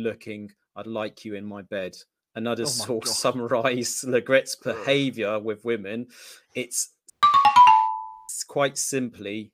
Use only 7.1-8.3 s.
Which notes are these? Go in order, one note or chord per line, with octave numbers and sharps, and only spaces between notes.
D6
C#6
G#5
B5
A5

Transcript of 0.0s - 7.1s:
looking. I'd like you in my bed another oh source summarized Le Graët's behavior with women. It's